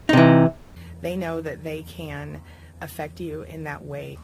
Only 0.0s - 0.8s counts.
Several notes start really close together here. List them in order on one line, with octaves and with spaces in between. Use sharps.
D#4 C3 E3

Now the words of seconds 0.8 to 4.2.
they know that they can affect you in that way.